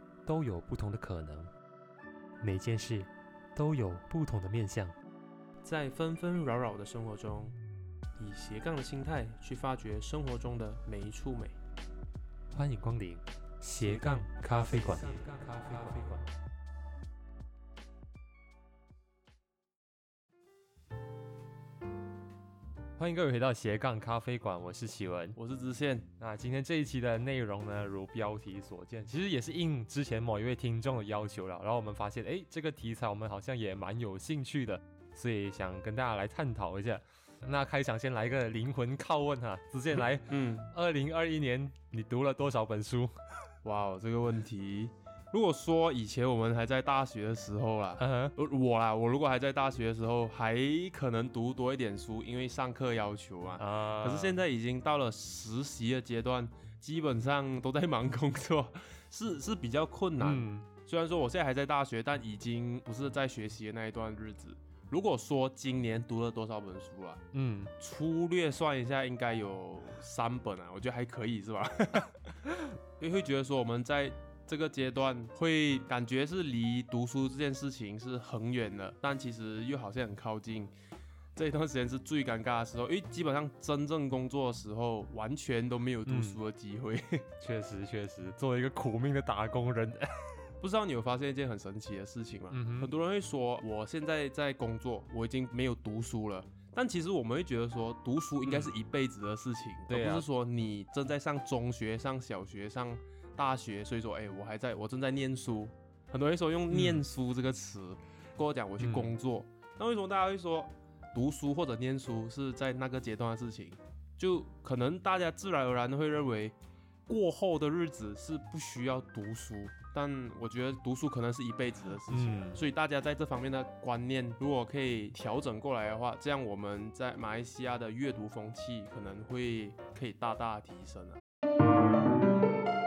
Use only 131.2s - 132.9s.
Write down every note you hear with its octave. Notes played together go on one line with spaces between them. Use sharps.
D4
A#2
A2
D5
B2
G3
A4
F5